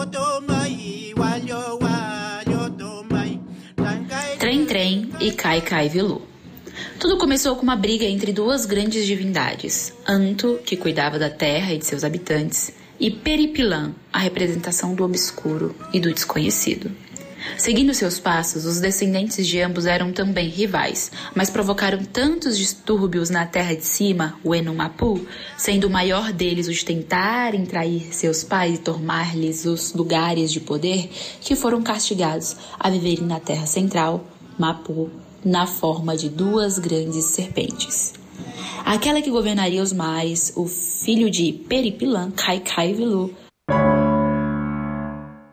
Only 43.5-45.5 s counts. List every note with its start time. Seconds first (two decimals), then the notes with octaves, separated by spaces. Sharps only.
43.69 D2 C#5 B5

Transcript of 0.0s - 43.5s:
Trem Trem e Cai Cai Vilu. Tudo começou com uma briga entre duas grandes divindades, Anto, que cuidava da terra e de seus habitantes, e Peripilã, a representação do obscuro e do desconhecido. Seguindo seus passos, os descendentes de ambos eram também rivais, mas provocaram tantos distúrbios na terra de cima, o Enumapu, sendo o maior deles os tentarem trair seus pais e tomar-lhes os lugares de poder, que foram castigados a viverem na terra central, Mapu, na forma de duas grandes serpentes. Aquela que governaria os mares, o filho de Peripilã, Kaikai Vilu,